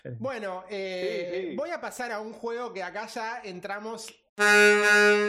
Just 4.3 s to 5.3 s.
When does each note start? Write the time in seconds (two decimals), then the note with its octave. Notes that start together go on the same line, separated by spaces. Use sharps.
4.40 G#3
4.81 G#3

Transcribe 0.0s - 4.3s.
Bueno, eh, Sí, sí. voy a pasar a un juego que acá ya entramos